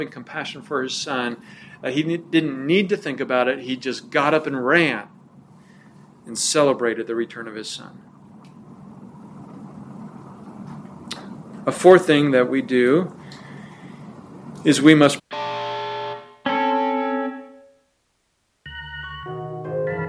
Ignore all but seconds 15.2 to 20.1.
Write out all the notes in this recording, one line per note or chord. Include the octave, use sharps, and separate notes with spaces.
G#4 D5 A5
C4 C#4 A4
D2 A#5 F#6
C#6
B2 D#3 F#4
G#1 C5
F#2 B2 E3 F5 A5 B5